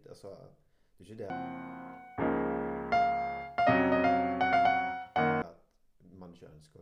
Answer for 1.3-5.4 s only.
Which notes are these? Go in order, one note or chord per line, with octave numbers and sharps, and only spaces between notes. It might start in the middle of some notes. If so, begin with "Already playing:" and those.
Already playing: F#1 F#2 F3 C4 F#5
C#2 C#3 F3 A#3 D#4
F5
F5
F2 C3 F#3 C#4 D#5
D#5
F5
F#5
F5
F#5
F#2 D#3 A#3 D#4 F#5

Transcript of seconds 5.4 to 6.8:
at man ikke ønsker